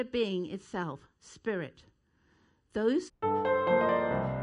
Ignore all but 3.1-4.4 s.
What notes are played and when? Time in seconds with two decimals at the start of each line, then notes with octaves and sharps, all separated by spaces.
3.22 G2 A4
3.45 C5
3.66 F3 A#3 C5
3.81 D#5
3.89 D5
4.10 C2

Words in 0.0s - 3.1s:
being itself, spirit. Those